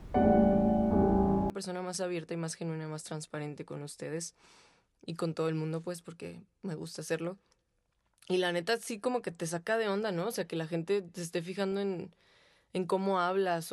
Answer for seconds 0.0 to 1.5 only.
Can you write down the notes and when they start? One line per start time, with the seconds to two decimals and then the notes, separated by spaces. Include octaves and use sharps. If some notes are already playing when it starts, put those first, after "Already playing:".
0.14 A1 A2 G3 D5 F#5
0.91 A1 A2 G3